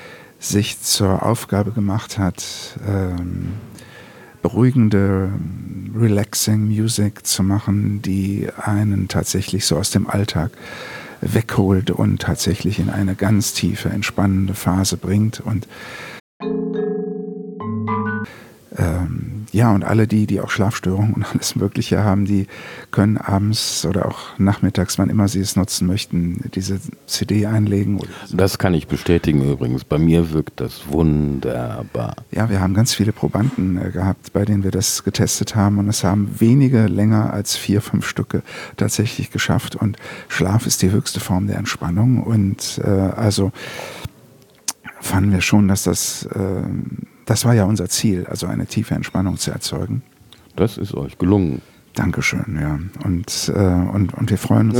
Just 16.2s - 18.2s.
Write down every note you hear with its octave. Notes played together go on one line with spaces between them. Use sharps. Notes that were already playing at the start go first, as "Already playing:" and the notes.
F3 G#3 C4 G#4 A4
F#3 G#4 A4
G#2 A3
G#3 A4 B5 C6 D6
F#6